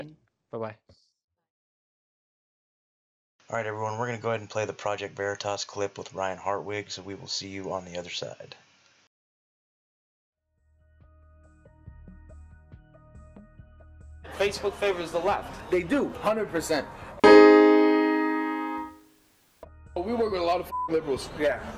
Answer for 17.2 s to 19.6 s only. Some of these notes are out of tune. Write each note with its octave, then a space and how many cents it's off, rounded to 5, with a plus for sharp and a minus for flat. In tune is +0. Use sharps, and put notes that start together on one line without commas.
C4 +0 D#4 +10 G#4 +0